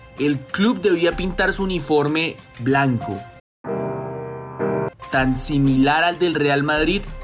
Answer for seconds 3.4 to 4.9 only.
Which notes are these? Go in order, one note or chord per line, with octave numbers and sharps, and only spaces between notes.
E2 C3 D#3 G3 A#3
E2 C3 D#3 G3 A#3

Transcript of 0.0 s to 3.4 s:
el club debía pintar su uniforme blanco,